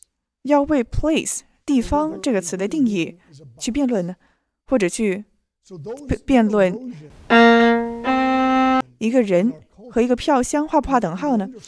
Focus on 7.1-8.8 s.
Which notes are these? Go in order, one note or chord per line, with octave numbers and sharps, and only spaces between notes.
A#3
C4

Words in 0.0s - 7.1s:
要为 “place” 地方这个词的定义 去辩论呢？或者去辩论